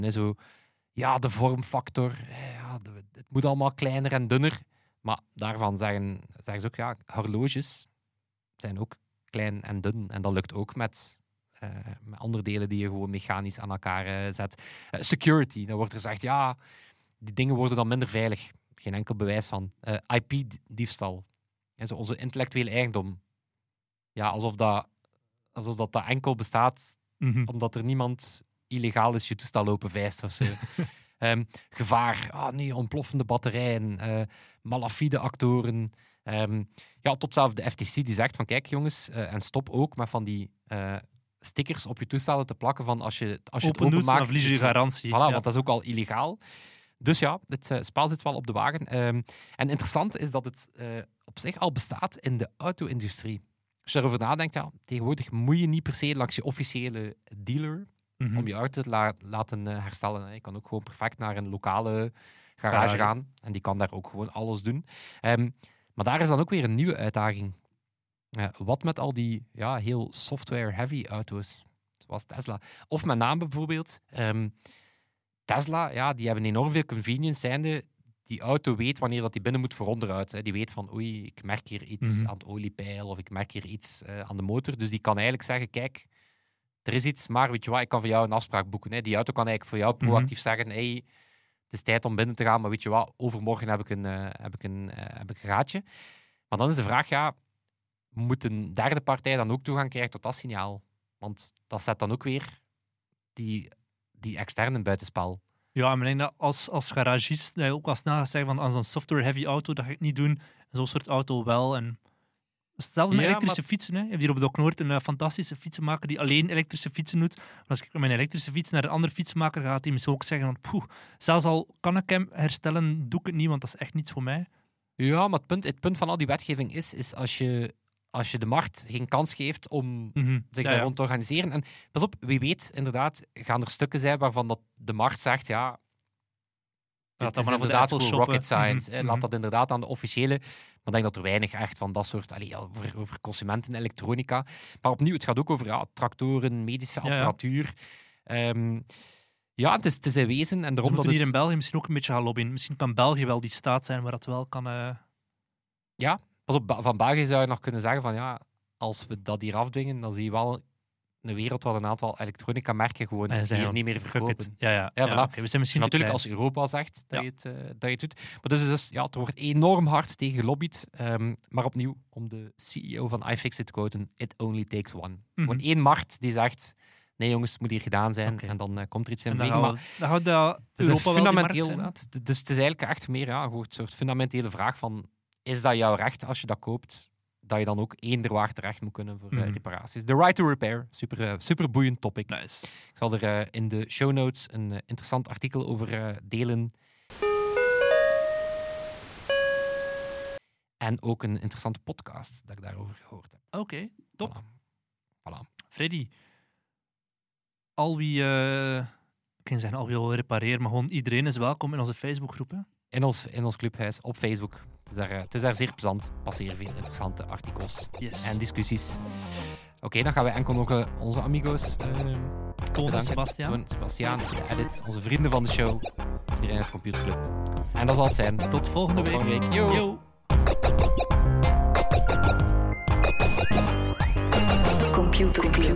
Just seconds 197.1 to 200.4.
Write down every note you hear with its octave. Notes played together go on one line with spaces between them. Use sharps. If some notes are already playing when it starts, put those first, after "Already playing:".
G#4
B4
C#5
D#5
C#5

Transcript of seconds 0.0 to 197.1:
Hè, zo, ja, de vormfactor, eh, ja, de- het moet allemaal kleiner en dunner. Maar daarvan zeggen, zeggen ze ook, ja, horloges zijn ook klein en dun. En dat lukt ook met, eh, met andere delen die je gewoon mechanisch aan elkaar eh, zet. Eh, security, dan wordt er gezegd, ja, die dingen worden dan minder veilig. Geen enkel bewijs van. IP-diefstal. zo onze intellectuele eigendom. Ja, alsof dat, alsof dat, dat enkel bestaat Mhm. omdat er niemand illegaal is je toestel lopen vijst of zo. Ehm, gevaar, ah nee, ontploffende batterijen, eh, malafide actoren. Ehm, ja, tot zelfs de FTC die zegt van kijk jongens, eh, en stop ook met van die eh, stickers op je toestellen te plakken van als je, als je Open het openmaakt... verlies je garantie. Voilà, Ja. want dat is ook al illegaal. Dus ja, het spel zit wel op de wagen. Ehm, en interessant is dat het op zich al bestaat in de auto-industrie. Als je daarover nadenkt, ja, tegenwoordig moet je niet per se langs je officiële dealer Mhm. om je auto te la- laten eh, herstellen. hè. Je kan ook gewoon perfect naar een lokale garage gaan en die kan daar ook gewoon alles doen. Ehm, maar daar is dan ook weer een nieuwe uitdaging. Eh, wat met al die ja, heel software-heavy auto's, zoals Tesla. Of met name bijvoorbeeld, ehm, Tesla, ja, die hebben enorm veel convenience, zijnde die auto weet wanneer dat die binnen moet voor onderhoud. Hè. Die weet van, oei, ik merk hier iets Mhm. aan het oliepeil of ik merk hier iets eh, aan de motor. Dus die kan eigenlijk zeggen, kijk, er is iets, maar weet je wat, ik kan voor jou een afspraak boeken. Hè. Die auto kan eigenlijk voor jou Mhm. proactief zeggen, hey, het is tijd om binnen te gaan, maar weet je wat, overmorgen heb ik een, eh, heb ik een, eh, heb ik een gaatje. Maar dan is de vraag, ja, moet een derde partij dan ook toegang krijgen tot dat signaal? Want dat zet dan ook weer die, die externen buitenspel. Ja, maar ik denk dat als, als garagist dat je ook wel snel gaat zeggen van aan zo'n software-heavy auto, dat ga ik niet doen. En zo'n soort auto wel. En hetzelfde met Ja, elektrische maar- fietsen. Hè. Je hebt hier op Doc Noord een eh, fantastische fietsenmaker die alleen elektrische fietsen doet. Maar als ik met mijn elektrische fiets naar een andere fietsenmaker ga, gaat hij misschien ook zeggen van poeh, zelfs al kan ik hem herstellen, doe ik het niet, want dat is echt niets voor mij. Ja, maar het punt, het punt van al die wetgeving is, is als je, als je de markt geen kans geeft om Mhm. zich daar ja. rond te organiseren. En pas op, wie weet, inderdaad, gaan er stukken zijn waarvan dat de markt zegt, ja, Laat dat maar inderdaad rocket science. Mhm, hè. mhm. Laat dat inderdaad aan de officiële. Maar ik denk dat er weinig echt van dat soort, allee, ja, over, over consumenten, elektronica. Maar opnieuw, het gaat ook over ja, tractoren, medische Ja, ja. apparatuur. Ehm, ja, het is, het is in wezen. En Dus we daarom dat hier het... in België misschien ook een beetje gaan lobbyen. Misschien kan België wel die staat zijn waar dat wel kan... eh, Pas op, van België zou je nog kunnen zeggen van ja, als we dat hier afdwingen, dan zie je wel een wereld waar een aantal elektronica-merken gewoon en niet meer verkopen. Ja, ja. Ja, voilà. we zijn misschien Natuurlijk als Europa zegt dat, je het, eh, dat je het doet. Maar dus, dus ja, er wordt enorm hard tegen gelobbyd. Ehm, maar opnieuw, om de CEO van iFixit te quoten, it only takes one. Gewoon Mhm. één markt die zegt, nee jongens, het moet hier gedaan zijn. En dan eh, komt er iets in gaan Maar dan houdt dat een Europa wel markt fundamenteel... is- dus het is eigenlijk echt meer ja, gewoon een soort fundamentele vraag van, is dat jouw recht als je dat koopt? Dat je dan ook eender waar terecht moet kunnen voor eh, Mhm. reparaties. The right to repair, super, eh, super boeiend topic. Nice. Ik zal er eh, in de show notes een interessant artikel over delen.